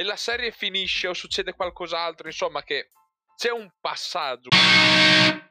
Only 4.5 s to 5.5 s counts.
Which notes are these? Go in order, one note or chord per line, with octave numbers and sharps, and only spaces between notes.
F#3 D#4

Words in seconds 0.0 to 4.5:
la serie finisce o succede qualcos'altro, insomma che c'è un passaggio,